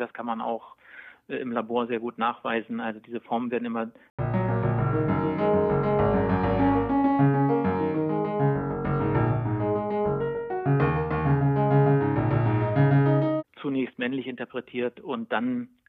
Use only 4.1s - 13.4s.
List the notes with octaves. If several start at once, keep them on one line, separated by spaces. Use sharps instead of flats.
A#1
F#3
A#2
A#1
F#1
D#3
F#2
D#3
G#3
F#2
F#1
G#3
G#1
F#2
F#2
G#1
C#4
A#3
C#4
C#4
C#3
C#4
A#3
F#2
D#3
D#3
G#3
G#3
C#3
F#1
F#1
F#1
G#2
A#1
A#1
G#2
G#3
G#3
G#3
F#1
A#4
A#4
F#4
C#3
D#2
A#3
D#2
C#3
C#3
G#3
C#3
C#3
G#2
A#1
A#1
G#2
D#4
C#3
C#3
D#4
D#4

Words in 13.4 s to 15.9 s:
zunächst männlich interpretiert und dann